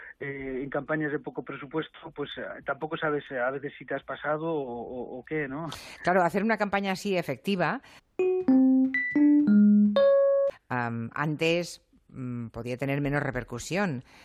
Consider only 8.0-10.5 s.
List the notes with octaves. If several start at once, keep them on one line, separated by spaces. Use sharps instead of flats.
F#4
C4
B6
D4
G#3
C#5